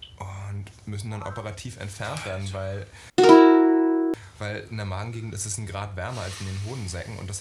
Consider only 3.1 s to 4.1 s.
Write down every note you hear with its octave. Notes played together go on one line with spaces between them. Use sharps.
F#4
A#4
E4